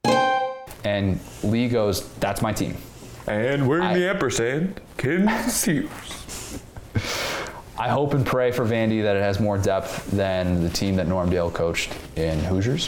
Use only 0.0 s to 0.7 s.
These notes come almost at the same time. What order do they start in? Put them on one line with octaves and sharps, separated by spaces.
G#5 C5 G5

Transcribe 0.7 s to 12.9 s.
And Lea goes, That's my team. and we're in I- the ampersand seals I hope and pray for Vandy that it has more depth than the team that Norm Dale coached in Hoosiers.